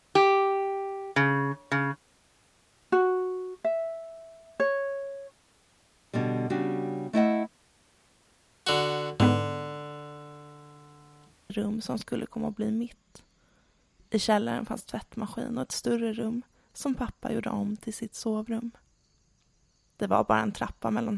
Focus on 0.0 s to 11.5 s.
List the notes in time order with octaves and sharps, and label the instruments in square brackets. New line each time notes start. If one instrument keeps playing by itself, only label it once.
[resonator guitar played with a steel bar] G4
C#3
C#3
[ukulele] F#4
E5
C#5
[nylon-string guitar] B2 D3 G3
C#3 G3 D4 F#4 G4
A3 E4 D#5 F#5
[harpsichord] D3 F#4
[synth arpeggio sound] G#2 B3 [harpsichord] D3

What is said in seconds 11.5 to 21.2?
rum som skulle komma att bli mitt. I källaren fanns tvättmaskin och ett större rum som pappa gjorde om till sitt sovrum. Det var bara en trappa mellan